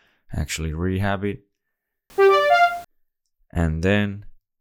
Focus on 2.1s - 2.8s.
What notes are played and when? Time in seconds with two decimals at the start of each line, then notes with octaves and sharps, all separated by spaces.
2.18 G4
2.28 D5
2.39 D5
2.50 F5